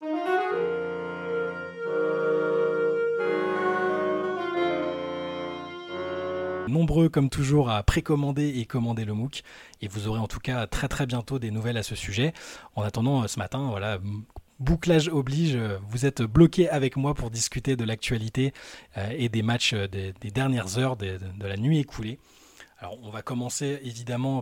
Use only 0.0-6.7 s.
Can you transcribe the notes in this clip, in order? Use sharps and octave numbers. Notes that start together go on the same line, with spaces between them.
D#4
F4
F#4
G#4
F2 D3 F3 A#4
G#2 D#3 F#3
G#2 D#3 F#3 G#4
F#4
D#4
D#4
F#4
F4
F2 D3 F3 F4
D#4
F4
F#2 D3 F#3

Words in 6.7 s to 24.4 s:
nombreux comme toujours à précommander et commander le MOOC et vous aurez en tout cas très très bientôt des nouvelles à ce sujet. En attendant, euh, ce matin, voilà, bouclage oblige, euh, vous êtes bloqué avec moi pour discuter de l'actualité et des matchs des, dernières heures de, la nuit écoulée. Alors on va commencer évidemment